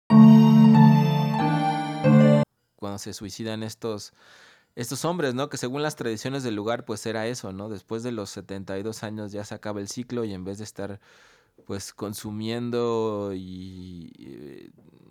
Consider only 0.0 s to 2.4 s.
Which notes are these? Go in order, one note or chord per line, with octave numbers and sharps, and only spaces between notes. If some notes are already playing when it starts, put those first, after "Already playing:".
D3 F3 A3 A#5
A#5
D3 F3 A3 A5
A5
D#3 A#3 D4 G5
D3 A3 D4 C5
D5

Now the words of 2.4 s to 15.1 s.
cuando se suicidan estos, estos hombres, ¿no? Que según las tradiciones del lugar, pues era eso, ¿no? Después de los 72 años ya se acaba el ciclo y en vez de estar pues consumiendo y, eh,